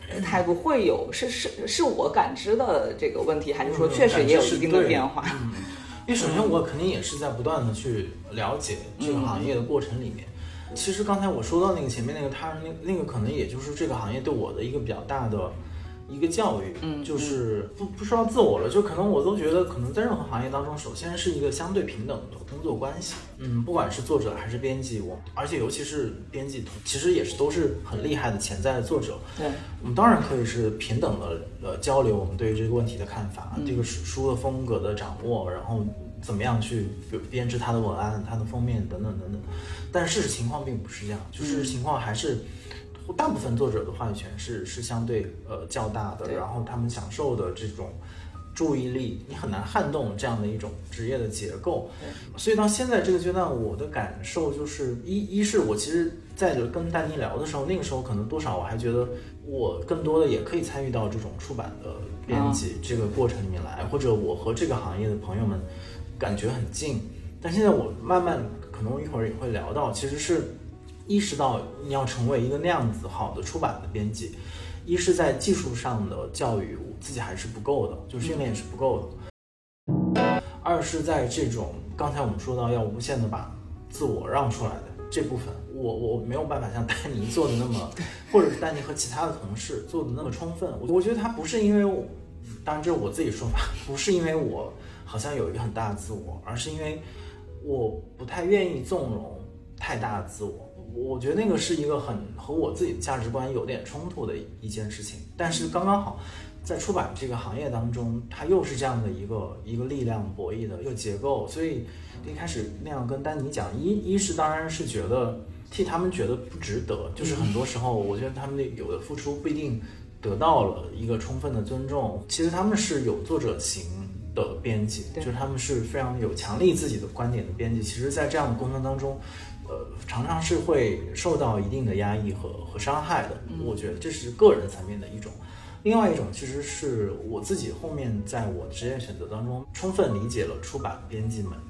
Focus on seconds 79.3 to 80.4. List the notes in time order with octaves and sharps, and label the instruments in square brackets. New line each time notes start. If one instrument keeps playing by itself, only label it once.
[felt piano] F#1 B1 E2
[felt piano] D#1 C#5 [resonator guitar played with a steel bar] A3 B3